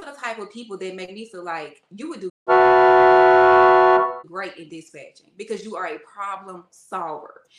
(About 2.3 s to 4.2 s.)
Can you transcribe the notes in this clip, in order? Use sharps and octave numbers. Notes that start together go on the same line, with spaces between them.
F#4 B4 E5 A5 C#6 F6